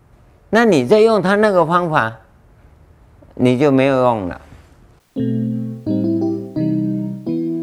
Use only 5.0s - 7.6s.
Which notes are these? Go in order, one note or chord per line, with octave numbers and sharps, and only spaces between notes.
B2 A3 C4
A2 G3 C4 D#4
E4
E4 G4
C3 E3 G3 D#4
E3 B3 E4